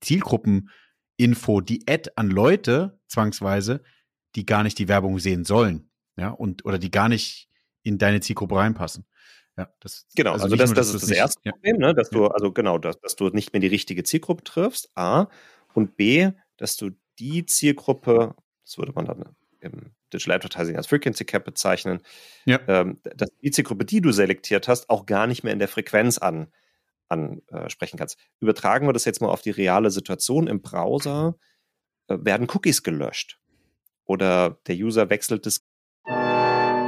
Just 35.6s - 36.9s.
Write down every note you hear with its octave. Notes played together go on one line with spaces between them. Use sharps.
B2 D#3 G#3 F#4 D5 A5